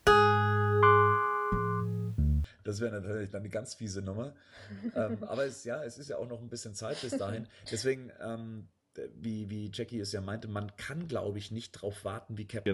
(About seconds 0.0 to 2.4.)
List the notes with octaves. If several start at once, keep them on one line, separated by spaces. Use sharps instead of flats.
G#2 G#4 F#6
C6 D6 F#6
A2 F3
D2